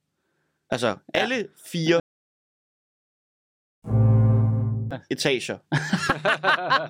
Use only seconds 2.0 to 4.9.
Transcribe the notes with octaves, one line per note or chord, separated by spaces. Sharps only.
A1 C3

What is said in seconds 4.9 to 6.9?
ja. etager.